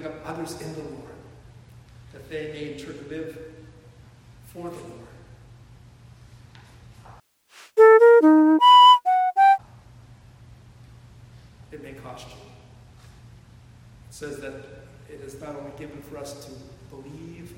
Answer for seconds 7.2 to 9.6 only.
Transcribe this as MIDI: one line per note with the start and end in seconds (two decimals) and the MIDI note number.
7.77 7.99 69
8.00 8.19 70
8.22 8.57 63
8.60 8.92 83
9.06 9.29 78
9.36 9.52 79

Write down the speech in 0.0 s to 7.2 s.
up others in the Lord, that they may in turn live for the Lord.